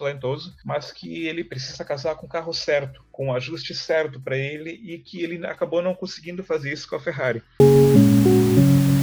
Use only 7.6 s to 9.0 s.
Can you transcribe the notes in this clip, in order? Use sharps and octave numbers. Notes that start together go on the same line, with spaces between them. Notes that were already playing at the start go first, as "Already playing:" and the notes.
Already playing: C#3 A#3 C#4 G#4
A#2 G#3 C#4
F#4
C#3 F#3 C#4